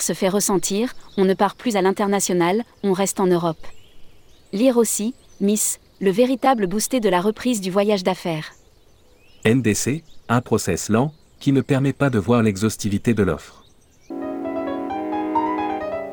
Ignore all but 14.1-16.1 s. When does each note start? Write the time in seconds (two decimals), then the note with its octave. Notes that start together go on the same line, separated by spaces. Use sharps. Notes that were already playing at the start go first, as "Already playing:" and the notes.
Already playing: B2 G#3 C#4 E4
14.22 D#5
14.45 E5
14.56 E5
14.67 C#5
14.90 B2 G#3 D#4 G5
15.12 G#5
15.35 A#5
15.46 B5
15.58 G#5
15.69 G5
15.81 C#3 G3 D#5
15.92 E5